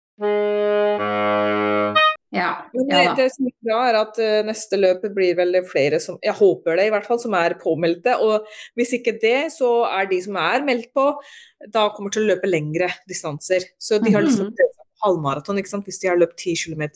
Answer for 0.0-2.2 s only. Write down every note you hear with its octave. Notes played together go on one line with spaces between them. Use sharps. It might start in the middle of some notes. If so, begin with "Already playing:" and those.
G#3
G#2
D#5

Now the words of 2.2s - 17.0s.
Ja. Men det, det, som er bra, er at uh, neste løp blir vel flere som Jeg håper det, i hvert fall, som er påmeldte. Og hvis ikke det, så er de som er meldt på, da kommer til å løpe lengre distanser. Så de har liksom prøvd seg halvmaraton hvis de har løpt 10 km.